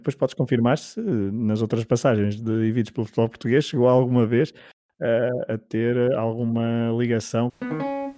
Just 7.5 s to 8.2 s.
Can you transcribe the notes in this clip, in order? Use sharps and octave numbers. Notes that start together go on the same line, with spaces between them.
B3
D#3
C#4